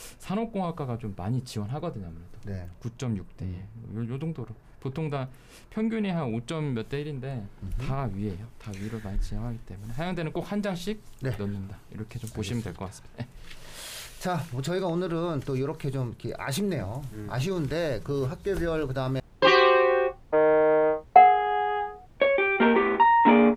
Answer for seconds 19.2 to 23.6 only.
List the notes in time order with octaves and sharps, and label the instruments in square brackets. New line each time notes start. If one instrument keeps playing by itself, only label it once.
[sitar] F#4 G4 C5
[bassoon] D#3
[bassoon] G#4 [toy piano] A#4 F#5
[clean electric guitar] C#5
G4
A#3 G4 A#4
A2 B3 G4
A#5
D3 A#3 G#4 D5